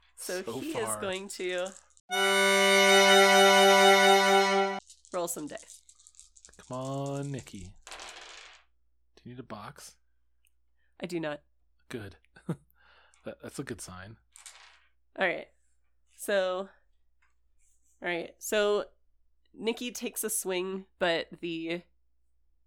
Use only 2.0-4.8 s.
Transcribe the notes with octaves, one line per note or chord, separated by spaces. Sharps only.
G3 F#5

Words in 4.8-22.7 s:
roll some dice. Come on, Nikki. Do you need a box? I do not. Good. that, that's a good sign. All right. So, all right. So, Nikki takes a swing, but the